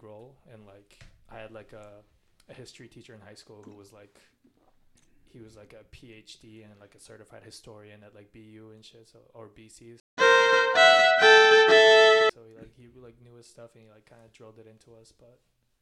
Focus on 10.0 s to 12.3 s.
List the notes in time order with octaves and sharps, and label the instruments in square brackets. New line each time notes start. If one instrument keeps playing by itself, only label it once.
[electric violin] A#4 C5
E5 F#5
A4 G5
A4 E5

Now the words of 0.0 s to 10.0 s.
role, and like I had like a a history teacher in high school who was like he was like a PhD and like a certified historian at like BU and shit, so or BC.